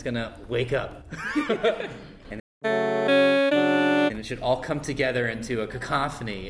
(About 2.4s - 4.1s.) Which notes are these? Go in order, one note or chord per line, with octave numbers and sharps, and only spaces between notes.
C#3 F#3 A3
C#4
C#3 F#3 D4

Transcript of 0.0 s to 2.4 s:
going to wake up. and